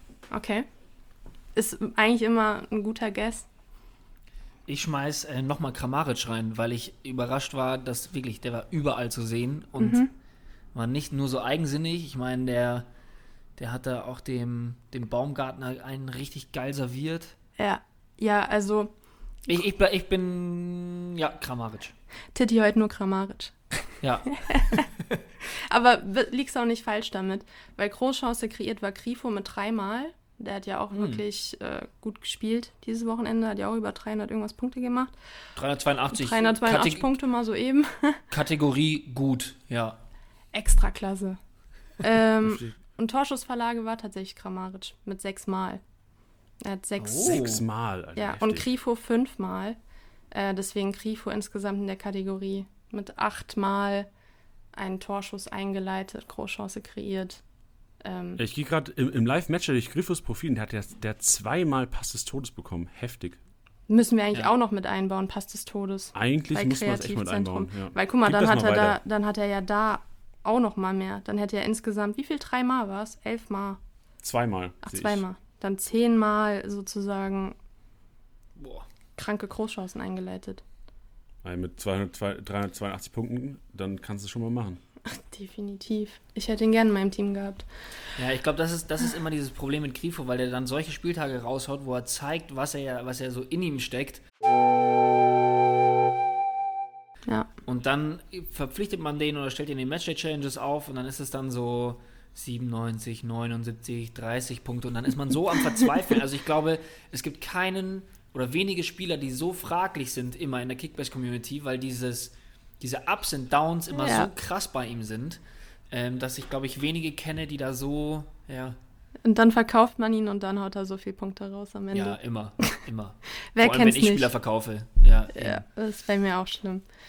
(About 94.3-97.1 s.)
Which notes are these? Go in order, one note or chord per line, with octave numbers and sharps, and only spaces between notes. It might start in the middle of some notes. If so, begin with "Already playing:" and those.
B2 A4 G5